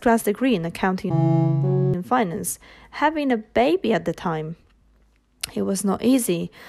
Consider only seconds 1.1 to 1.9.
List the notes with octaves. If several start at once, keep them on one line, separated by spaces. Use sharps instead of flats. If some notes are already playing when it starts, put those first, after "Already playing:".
Already playing: C#3 E3
F#3